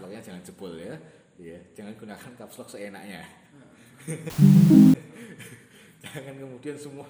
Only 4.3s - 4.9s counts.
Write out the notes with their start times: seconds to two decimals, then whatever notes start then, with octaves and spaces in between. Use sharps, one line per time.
4.38 D3 G3
4.55 E3
4.70 G#3 C4 D#4